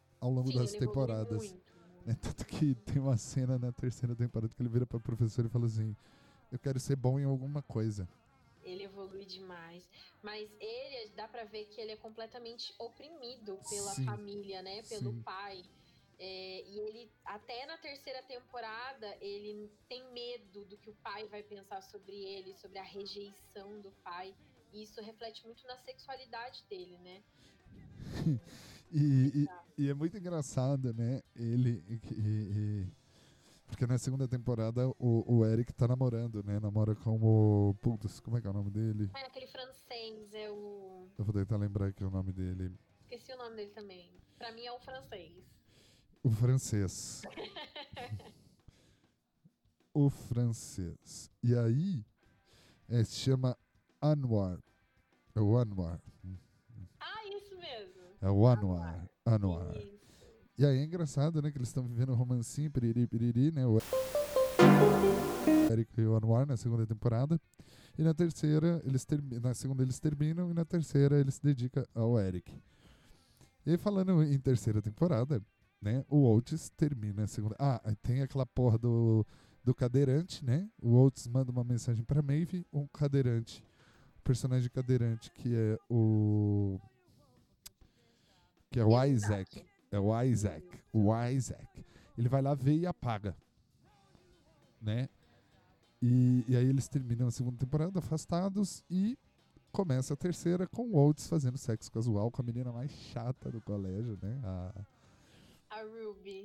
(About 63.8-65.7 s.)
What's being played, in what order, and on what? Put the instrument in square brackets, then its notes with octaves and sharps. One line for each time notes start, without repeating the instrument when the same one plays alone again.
[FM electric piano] C5
D5
C5
[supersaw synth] D#2 D3 G3 B3 F4 [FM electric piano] B4
[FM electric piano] G#4
G4
D#4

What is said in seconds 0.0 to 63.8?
ao longo sim, das temporadas. Muito. É, tanto que tem uma cena na terceira temporada que ele vira para professor e fala assim: Eu quero ser bom em alguma coisa. Ele evolui demais. Mas ele, dá pra ver que ele é completamente oprimido pela Sim. família, né? Pelo Sim. pai. É, e ele, até na terceira temporada, ele tem medo do que o pai vai pensar sobre ele, sobre a rejeição do pai. E isso reflete muito na sexualidade dele, né? e, e, e, é muito engraçado, né? Ele. E, porque na segunda temporada o, o Eric tá namorando, né? Namora com o. Putz, como é que é o nome dele? É aquele francês, é o. Eu vou tentar lembrar aqui o nome dele. Esqueci o nome dele também. Pra mim é o francês. O francês. o francês. E aí, é, se chama Anwar. É o Anwar. Ah, isso mesmo. É o Anwar. Anwar. E aí é engraçado, né, que eles estão vivendo um romancinho, piriri, piriri, né, o